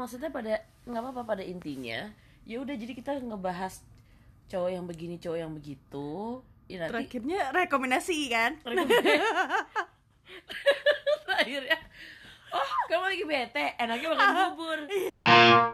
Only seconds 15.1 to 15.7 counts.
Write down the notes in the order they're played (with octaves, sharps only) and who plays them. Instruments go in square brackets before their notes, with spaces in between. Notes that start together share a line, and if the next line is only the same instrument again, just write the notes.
[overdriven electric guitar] A#2 [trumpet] A#3